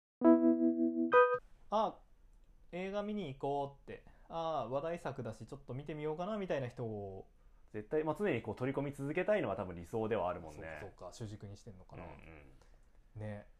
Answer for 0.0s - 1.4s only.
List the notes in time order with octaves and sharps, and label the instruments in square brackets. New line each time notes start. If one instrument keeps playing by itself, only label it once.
[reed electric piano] B3 E4
B4 D#6 G6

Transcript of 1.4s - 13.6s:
あ映画見に行こうってああ話題作だしちょっと見てみようかなみたいな人を絶対、まあ、常にこう取り込み続けたいのは多分理想ではあるもんそうかね。そうか主軸にしてんのかうん。な、ね。